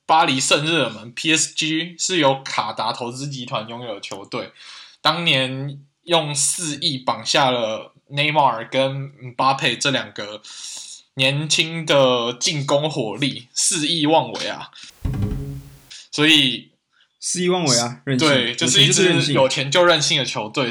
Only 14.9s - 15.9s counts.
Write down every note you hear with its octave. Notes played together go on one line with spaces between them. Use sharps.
C#3
G2
G#2
C#3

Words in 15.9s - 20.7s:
所以肆意妄为啊，对，就是一支有钱就任性的球队。